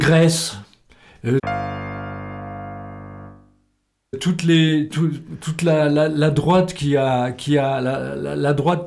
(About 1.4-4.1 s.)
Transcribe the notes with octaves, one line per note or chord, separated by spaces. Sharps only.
G1 F5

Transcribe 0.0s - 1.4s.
Grèce, euh,